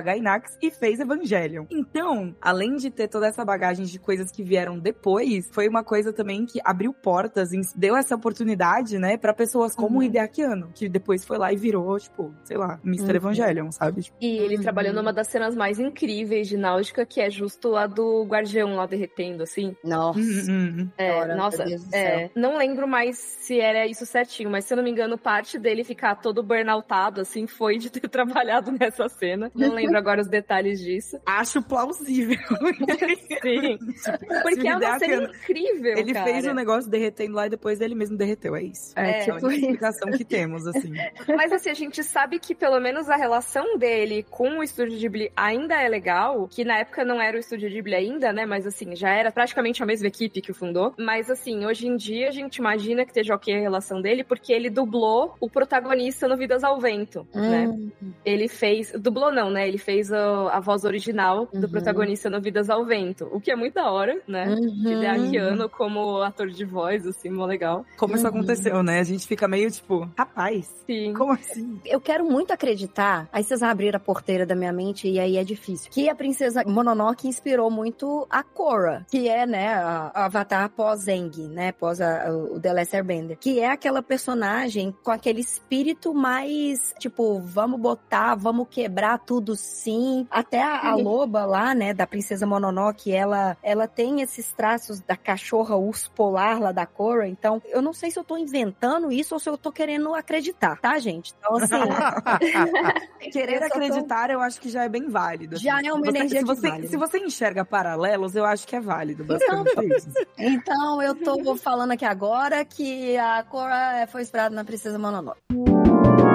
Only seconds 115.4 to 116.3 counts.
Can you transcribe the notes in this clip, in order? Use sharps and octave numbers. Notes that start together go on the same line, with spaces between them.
B3
F#3 A3 D4 G4
A3 A#3 C#4 D4 E4 F4
B2 G#3 D5
D#4 F#4 G#4 A#4 C#5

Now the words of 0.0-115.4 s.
Gainax e fez Evangelion. Então, além de ter toda essa bagagem de coisas que vieram depois, foi uma coisa também que abriu portas, e deu essa oportunidade, né, pra pessoas como o Hideaki Anno, que depois foi lá e virou, tipo, sei lá, Mr. Uhum. Evangelion, sabe? Tipo, E ele Uhum. trabalhou numa das cenas mais incríveis de Náutica, que é justo a do guardião lá derretendo, assim. Nossa. hum, hum, hum. É, Ora, nossa, é, não lembro mais se era isso certinho, mas se eu não me engano, parte dele ficar todo burnoutado, assim, foi de ter trabalhado nessa cena. Não lembro agora os detalhes disso. Acho plausível. Sim. Porque é uma cena incrível, Ele cara. fez o negócio derretendo lá e depois ele mesmo derreteu, é isso. É, É, tipo a única explicação que temos, assim. Mas assim, a gente sabe que pelo menos a relação dele com o Estúdio Ghibli ainda é legal, que na época não era o Estúdio Ghibli ainda, né? Mas assim, já era praticamente a mesma equipe que o fundou. Mas assim, hoje em dia a gente imagina que esteja ok a relação dele, porque ele dublou o protagonista no Vidas ao Vento, né? Hum, Ele fez. Dublou não, né? Ele fez a, a voz original do Uhum. protagonista no Vidas ao Vento. O que é muito da hora, né? uhum. Hideaki Anno como ator de voz, assim, mó legal. Como isso Uhum. aconteceu, né? A gente fica meio tipo, rapaz, Sim. como assim? Eu quero muito acreditar, aí vocês abriram a porteira da minha mente e aí é difícil, que a princesa Mononoke inspirou muito a Korra, que é, né, a, a avatar pós-Zeng, né, pós a- o The Last Airbender, que é aquela personagem com aquele espírito mais, tipo, vamos botar, vamos quebrar tudo sim. Até a, a loba lá, né, da princesa Mononoke, ela, ela tem esses traços da cachorra urso polar lá da Korra, então eu não sei se eu tô inventando isso ou se eu tô querendo acreditar, tá, gente? Então, assim, Querer Eu só tô- acreditar, eu acho que já é bem válido. assim. Já é uma Você- energia se você, se você enxerga paralelos, eu acho que é válido, isso. Então eu tô falando aqui agora que a Korra foi inspirada na Princesa Mononoke.